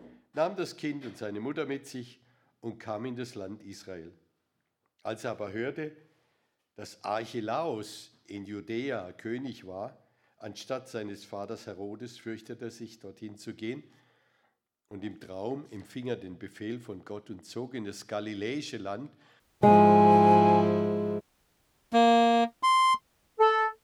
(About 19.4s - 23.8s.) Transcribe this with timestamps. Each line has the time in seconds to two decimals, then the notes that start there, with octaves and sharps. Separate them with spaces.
19.63 G#2 F3 G#3 E4 G#5
21.93 A#3
22.63 C6
23.40 A4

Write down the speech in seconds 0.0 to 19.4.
nahm das Kind und seine Mutter mit sich und kam in das Land Israel. Als er aber hörte, dass Archelaus in Judäa König war, Anstatt seines Vaters Herodes fürchtete er sich, dorthin zu gehen. Und im Traum empfing er den Befehl von Gott und zog in das galiläische Land